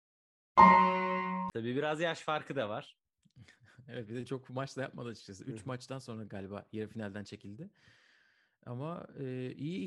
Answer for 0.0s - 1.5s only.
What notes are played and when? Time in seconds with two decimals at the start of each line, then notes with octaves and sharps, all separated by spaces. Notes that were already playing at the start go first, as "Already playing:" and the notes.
0.58 F#3 A#5 C6